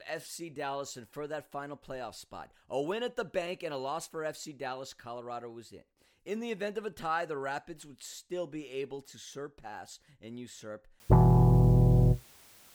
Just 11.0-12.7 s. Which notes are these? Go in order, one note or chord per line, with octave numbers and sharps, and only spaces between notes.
G1 B2 E3